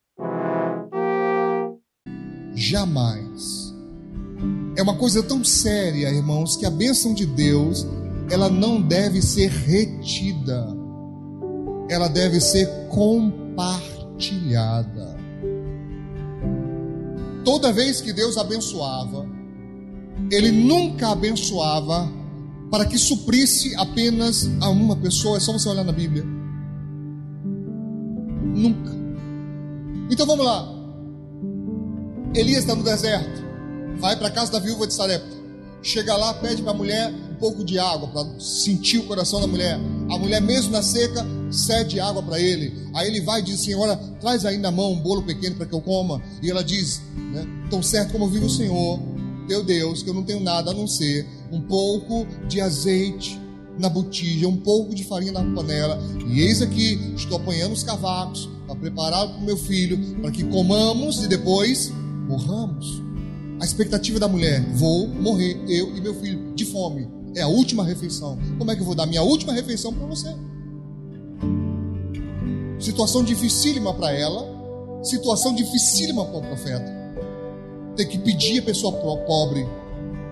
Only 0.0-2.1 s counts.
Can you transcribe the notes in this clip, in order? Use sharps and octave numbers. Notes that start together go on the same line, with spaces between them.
C3 E3 F3 G#3 E4 F#4
F3 A#3 G4